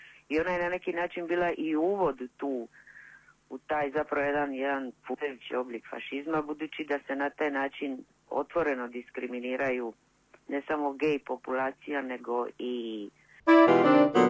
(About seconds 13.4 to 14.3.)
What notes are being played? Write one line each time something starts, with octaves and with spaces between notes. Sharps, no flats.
E4 D5
B2 E3 G#3 F4 G4 B4
C3 D#3 C4 D4
A#2 D3 F#3 B3